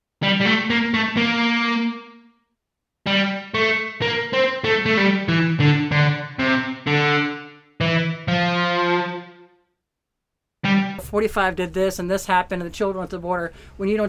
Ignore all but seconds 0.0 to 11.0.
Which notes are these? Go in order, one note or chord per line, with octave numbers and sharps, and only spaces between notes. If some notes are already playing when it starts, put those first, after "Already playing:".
G3
G3
A3
A#3
A3
A#3
G3
A3
A#3
C4
A3
A3
G3
E3
D3
D3
C3
D3
E3
F3
G3